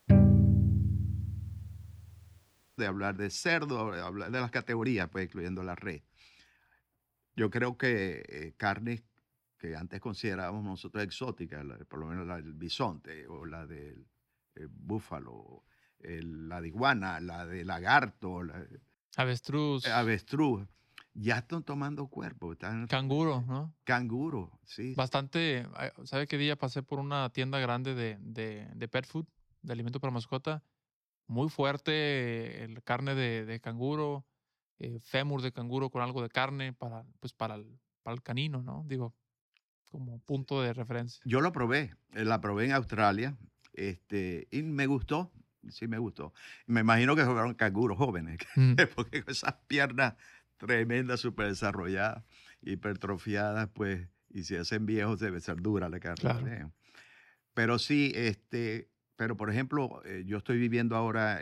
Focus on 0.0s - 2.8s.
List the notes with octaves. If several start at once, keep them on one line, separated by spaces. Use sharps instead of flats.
E2 G#2 C#3 G3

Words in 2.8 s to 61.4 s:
de hablar de cerdo, de hablar de las categorías, pues incluyendo la red. Yo creo que eh, carnes que antes considerábamos nosotros exóticas, por lo menos la del bisonte o la del eh, búfalo, la de iguana, la de lagarto, la, avestruz. avestruz ya están tomando cuerpo. Están, canguro, ¿no? Canguro, sí. Bastante. ¿Sabe qué día pasé por una tienda grande de, de, pet food, de alimento para mascota? Muy fuerte, el carne de, de canguro, eh, fémur de canguro con algo de carne para, pues para, el, para el canino, ¿no? Digo, como punto de referencia. Yo lo probé, eh, la probé en Australia este, y me gustó, sí me gustó. Me imagino que fueron canguros jóvenes, mm. porque con esas piernas tremenda, súper desarrollada, hipertrofiada, pues, y si hacen viejos debe ser dura la carne. Pero sí, este, pero por ejemplo, eh, yo estoy viviendo ahora